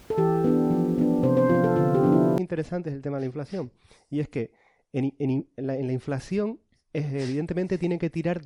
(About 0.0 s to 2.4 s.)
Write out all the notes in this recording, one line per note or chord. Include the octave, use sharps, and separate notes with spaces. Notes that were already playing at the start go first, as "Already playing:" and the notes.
A4
E3 G4
B3 D4
F3
B3 D4
C3 C5
C5
F3 C4 F4
A4
D3 F4
G4
F3 B3 D4
E4